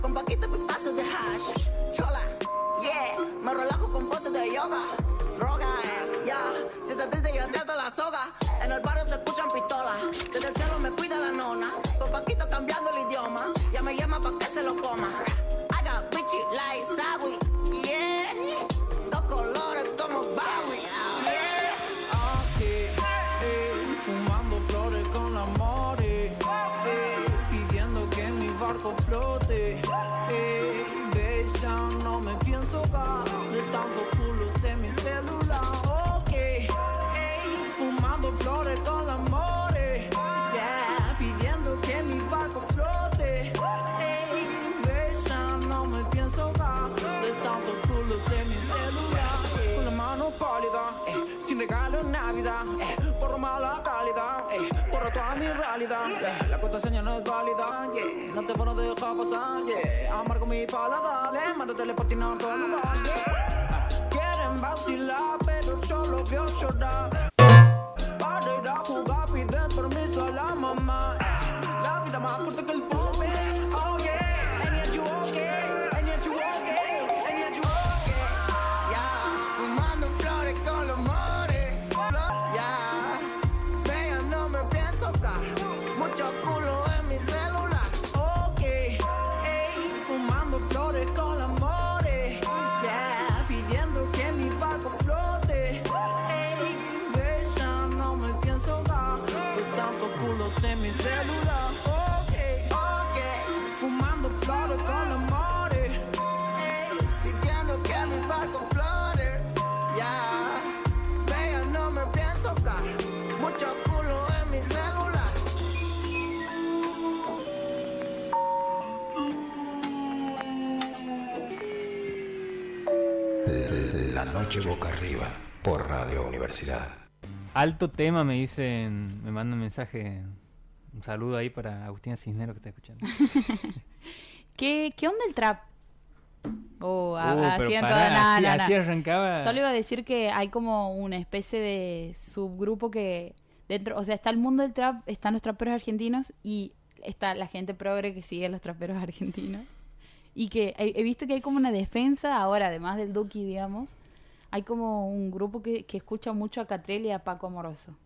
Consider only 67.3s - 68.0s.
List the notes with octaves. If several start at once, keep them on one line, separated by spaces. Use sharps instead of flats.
B2
A#2